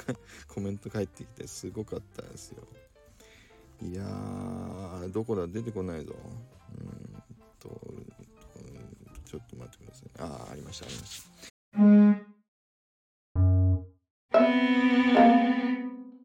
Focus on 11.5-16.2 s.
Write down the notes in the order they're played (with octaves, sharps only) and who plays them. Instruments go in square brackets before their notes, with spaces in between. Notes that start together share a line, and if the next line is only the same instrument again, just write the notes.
[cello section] G#3
[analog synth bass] F#2
[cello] B3 C4 [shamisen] E5
[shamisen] G#3 A#3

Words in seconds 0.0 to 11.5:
コメント返ってきてすごかったですよ。いやー、どこだ出てこないぞ。うんと、ちょっと待ってください。ああ、ありました、ありました。